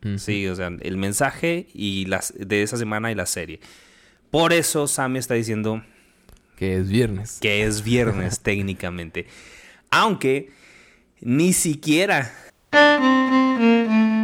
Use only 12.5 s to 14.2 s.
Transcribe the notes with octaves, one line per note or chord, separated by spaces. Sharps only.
D4
C4
C4
A#3
A3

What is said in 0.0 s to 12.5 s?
Sí, o sea, el mensaje y las de esa semana y la serie. Por eso Sammy está diciendo Que es viernes. que es viernes técnicamente. Aunque ni siquiera